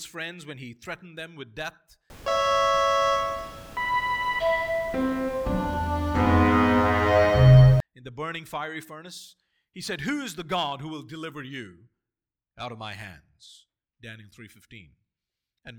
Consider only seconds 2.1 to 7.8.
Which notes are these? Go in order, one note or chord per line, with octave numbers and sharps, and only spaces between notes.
C#5 E5
B5
E5
C4
E2 F#3 D4
F2 G#2 B3
D#5
D1 C3